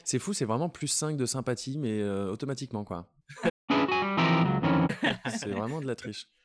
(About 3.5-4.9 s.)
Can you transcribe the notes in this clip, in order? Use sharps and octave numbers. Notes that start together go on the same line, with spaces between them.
C#4 D4 E4 G#4 B4
F#4 G#5
G3
E3 F3 C4 D#4 G4 A#4
C#2 F#3
F2 D#3 E3 C#4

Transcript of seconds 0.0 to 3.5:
C'est fou, c'est vraiment plus 5 de sympathie, mais euh, automatiquement, quoi.